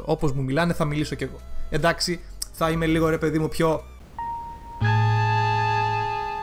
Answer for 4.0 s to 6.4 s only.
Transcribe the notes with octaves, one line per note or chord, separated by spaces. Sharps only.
A#5
A2 G#4 A5 G#6